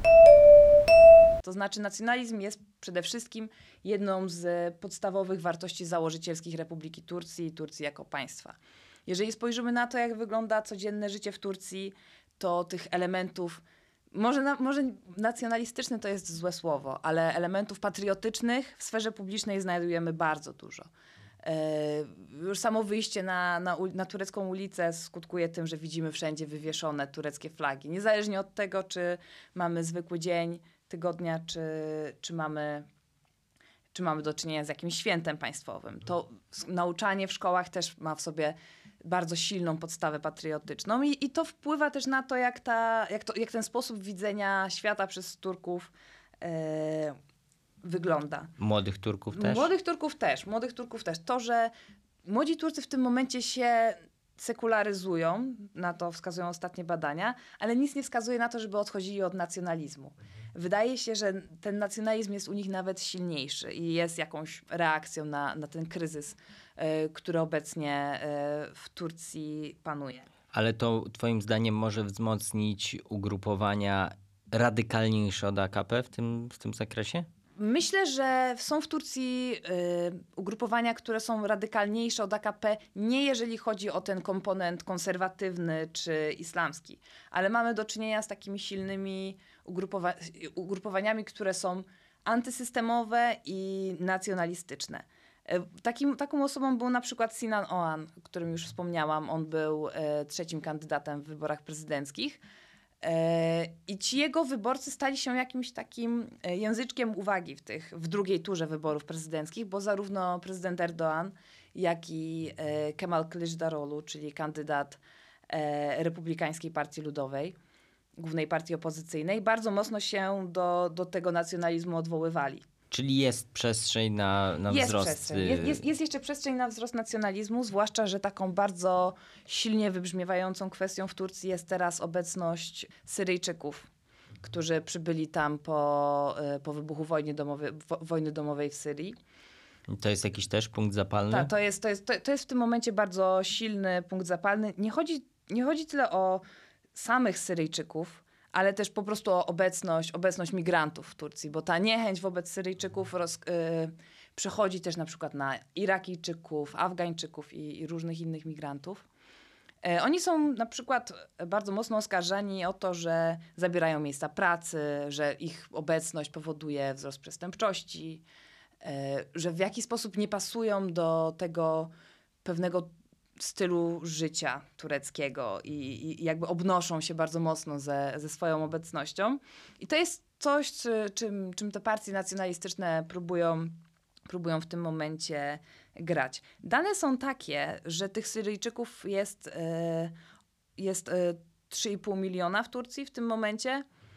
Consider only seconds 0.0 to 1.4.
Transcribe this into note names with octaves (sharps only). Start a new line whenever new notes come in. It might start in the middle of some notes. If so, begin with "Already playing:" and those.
E5
D5
E5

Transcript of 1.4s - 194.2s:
To znaczy nacjonalizm jest przede wszystkim jedną z podstawowych wartości założycielskich Republiki Turcji i Turcji jako państwa. Jeżeli spojrzymy na to, jak wygląda codzienne życie w Turcji, to tych elementów, może, na, może nacjonalistyczny to jest złe słowo, ale elementów patriotycznych w sferze publicznej znajdujemy bardzo dużo. E, Już samo wyjście na, na, na turecką ulicę skutkuje tym, że widzimy wszędzie wywieszone tureckie flagi. Niezależnie od tego, czy mamy zwykły dzień tygodnia, czy, czy, mamy, czy mamy do czynienia z jakimś świętem państwowym. To nauczanie w szkołach też ma w sobie bardzo silną podstawę patriotyczną i, i to wpływa też na to, jak, ta, jak, to, jak ten sposób widzenia świata przez Turków e, wygląda. Młodych Turków też? Młodych Turków też, młodych Turków też. To, że młodzi Turcy w tym momencie się sekularyzują, na to wskazują ostatnie badania, ale nic nie wskazuje na to, żeby odchodzili od nacjonalizmu. Wydaje się, że ten nacjonalizm jest u nich nawet silniejszy i jest jakąś reakcją na, na ten kryzys, e, który obecnie e, w Turcji panuje. Ale to twoim zdaniem może wzmocnić ugrupowania radykalniejsze od AKP w tym, w tym zakresie? Myślę, że są w Turcji y, ugrupowania, które są radykalniejsze od AKP, nie jeżeli chodzi o ten komponent konserwatywny czy islamski, ale mamy do czynienia z takimi silnymi ugrupowa ugrupowaniami, które są antysystemowe i nacjonalistyczne. Y, Takim, taką osobą był na przykład Sinan Oğan, o którym już wspomniałam. On był y, trzecim kandydatem w wyborach prezydenckich. E, I ci jego wyborcy stali się jakimś takim e, języczkiem uwagi w, tych, w drugiej turze wyborów prezydenckich, bo zarówno prezydent Erdoğan, jak i e, Kemal Kılıçdaroğlu, czyli kandydat Republikańskiej Partii Ludowej, głównej partii opozycyjnej, bardzo mocno się do, do tego nacjonalizmu odwoływali. Czyli jest przestrzeń na, na jest wzrost. Przestrzeń. y, Jest, jest, jest jeszcze przestrzeń na wzrost nacjonalizmu, zwłaszcza, że taką bardzo silnie wybrzmiewającą kwestią w Turcji jest teraz obecność Syryjczyków, którzy przybyli tam po, y, po wybuchu wojny wo- wojny domowej w Syrii. To jest jakiś też punkt zapalny? Ta, to, jest, to, jest, to, to jest w tym momencie bardzo silny punkt zapalny. Nie chodzi, nie chodzi tyle o samych Syryjczyków, ale też po prostu o obecność, obecność migrantów w Turcji, bo ta niechęć wobec Syryjczyków roz, y, przechodzi też na przykład na Irakijczyków, Afgańczyków i, i różnych innych migrantów. E, Oni są na przykład bardzo mocno oskarżani o to, że zabierają miejsca pracy, że ich obecność powoduje wzrost przestępczości, e, że w jakiś sposób nie pasują do tego pewnego stylu życia tureckiego i, i jakby obnoszą się bardzo mocno ze, ze swoją obecnością. I to jest coś, czy, czym, czym te partie nacjonalistyczne próbują, próbują w tym momencie grać. Dane są takie, że tych Syryjczyków jest, e, jest e, 3,5 miliona w Turcji w tym momencie,